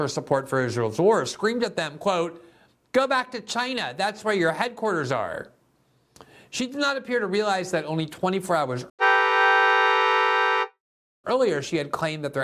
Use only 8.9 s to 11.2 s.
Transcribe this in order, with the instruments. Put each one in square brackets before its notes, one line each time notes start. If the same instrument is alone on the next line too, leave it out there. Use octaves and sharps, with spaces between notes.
[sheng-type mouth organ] G4 A4 B4 G5 A#5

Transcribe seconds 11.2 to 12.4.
earlier she had claimed that their